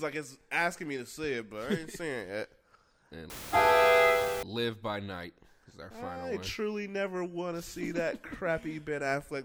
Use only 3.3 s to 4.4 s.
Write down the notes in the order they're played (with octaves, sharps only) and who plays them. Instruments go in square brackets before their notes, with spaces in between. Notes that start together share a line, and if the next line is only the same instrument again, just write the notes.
[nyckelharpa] G4 B4 [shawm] G#4 [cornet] E5 [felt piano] F5 G#5 A5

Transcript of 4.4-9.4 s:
Live by Night is our final I one. truly never want to see that crappy Ben Affleck